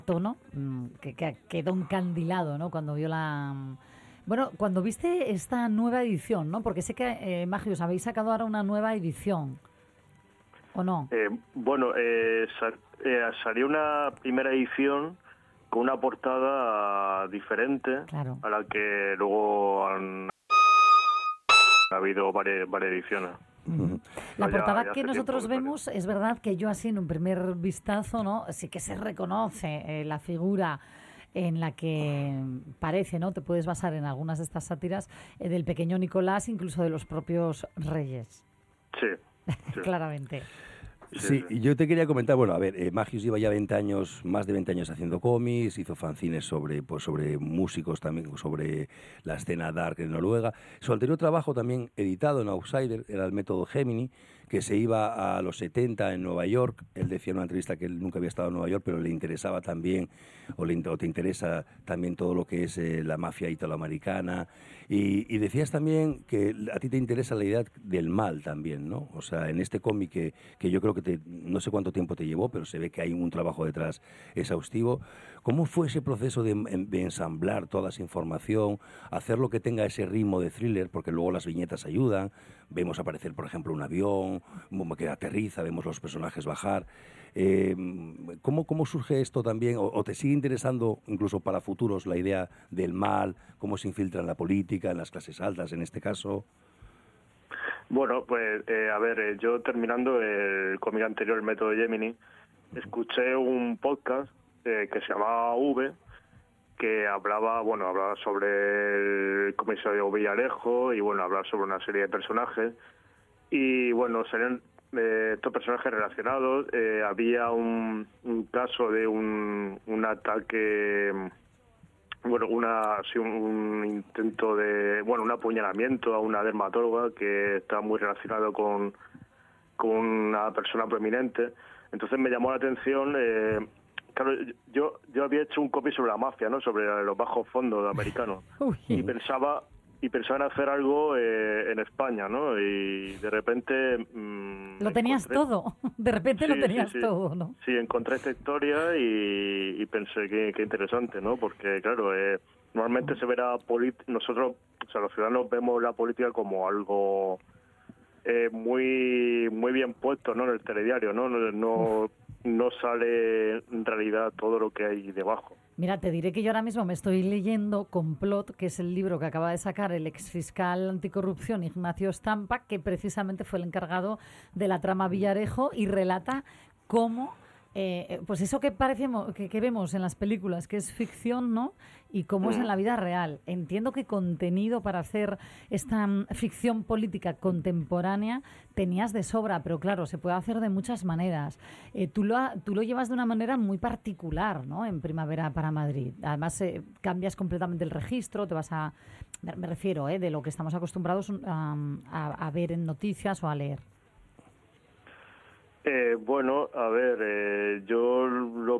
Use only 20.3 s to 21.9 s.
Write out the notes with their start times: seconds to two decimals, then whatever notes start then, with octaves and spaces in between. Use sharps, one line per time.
20.51 D#6
21.49 E6